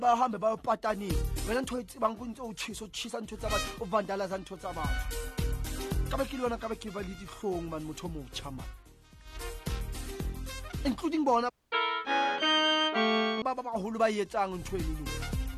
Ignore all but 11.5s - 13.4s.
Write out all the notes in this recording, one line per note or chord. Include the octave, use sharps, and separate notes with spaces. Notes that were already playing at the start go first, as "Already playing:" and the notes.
E4 A4 A#4
E2 C#4 G#5
D#4 G6
A3 G4 F5 C#6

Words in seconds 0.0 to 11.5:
bayohambe bayopatanile wena nithoitsibangkuntsouchisa utshisa nithotsa abantu ovandalaza nithotsa abantu. Kabekile yona kabekeva le ditlhong mane motho motšha mane including bona